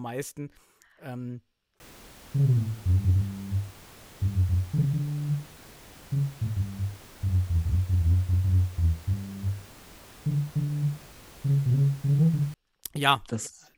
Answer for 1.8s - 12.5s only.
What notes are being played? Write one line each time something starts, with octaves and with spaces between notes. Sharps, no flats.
C#3
B2
A2
F#2
G2
F#2
G2
G2
F#2
F#2
D3
C#3
D3
C#3
A2
G2
G2
F#2
E2
E2
F#2
F#2
E2
F#2
F#2
G2
F#2
E2
G2
D3
D3
C#3
B2
C#3
C#3
D3
E3
D3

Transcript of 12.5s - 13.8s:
ja, Das,